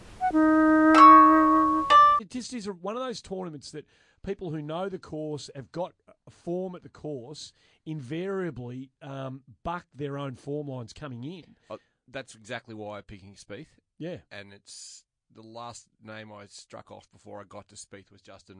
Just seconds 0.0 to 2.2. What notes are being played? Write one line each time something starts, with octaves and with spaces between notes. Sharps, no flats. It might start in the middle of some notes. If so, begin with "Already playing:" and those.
F#5
D#4
C#5 E6
D5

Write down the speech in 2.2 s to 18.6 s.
It just is one of those tournaments that people who know the course have got a form at the course invariably um, buck their own form lines coming in. Uh, that's exactly why I'm picking Spieth. Yeah. and it's the last name I struck off before I got to Spieth was Justin